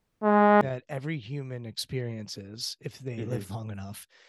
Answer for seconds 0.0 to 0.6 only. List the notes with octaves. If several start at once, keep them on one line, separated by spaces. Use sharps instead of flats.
G#3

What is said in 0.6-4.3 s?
that every human experiences if they Mhm. live long enough.